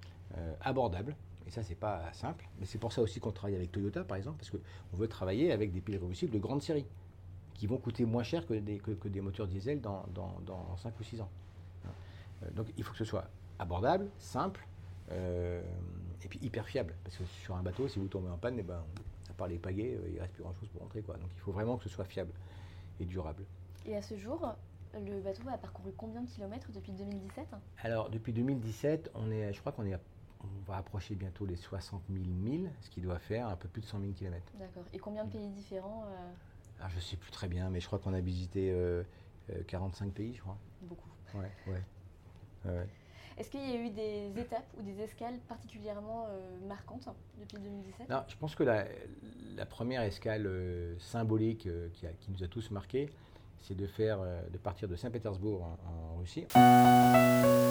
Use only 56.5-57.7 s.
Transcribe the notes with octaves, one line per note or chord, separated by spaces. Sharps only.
B2 F#5
F#5
F#5
E5
C#5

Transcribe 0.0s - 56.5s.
euh, abordables. Et ça, c'est pas simple. Mais c'est pour ça aussi qu'on travaille avec Toyota, par exemple, parce qu'on veut travailler avec des piles combustibles de grande série, qui vont coûter moins cher que des, que, des moteurs diesel dans, dans, 5 ou 6 ans. Euh, donc il faut que ce soit abordable, simple, et puis hyper fiable. Parce que sur un bateau, si vous tombez en panne, eh ben, à part les pagaies, il ne reste plus grand-chose pour rentrer. Quoi. Donc il faut vraiment que ce soit fiable et durable. Et à ce jour, le bateau a parcouru combien de kilomètres depuis 2017 Alors, depuis 2017, on est, je crois qu'on est on va approcher bientôt les 60 000 milles, ce qui doit faire un peu plus de 100 000 km. D'accord. Et combien de pays différents euh? Alors, Je ne sais plus très bien, mais je crois qu'on a visité 45 euh, euh, pays, je crois. Beaucoup. Ouais, ouais. ouais. Est-ce qu'il y a eu des étapes ou des escales particulièrement marquantes depuis 2017 Non, je pense que la, première escale symbolique qui, a, qui, nous a tous marqués, c'est de faire, euh, de partir de Saint-Pétersbourg en, Russie.